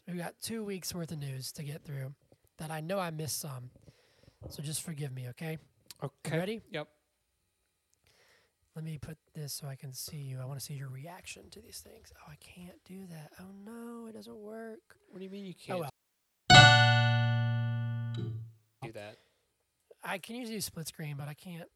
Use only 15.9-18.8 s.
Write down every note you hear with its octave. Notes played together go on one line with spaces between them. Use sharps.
A#2 D4 F#5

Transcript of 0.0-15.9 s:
We've got two weeks worth of news to get through that I know I missed some. So just forgive me, okay? Okay. ready? Yep. Let me put this so I can see you. I want to see your reaction to these things. Oh, I can't do that. Oh no, it doesn't work. What do you mean you can't well.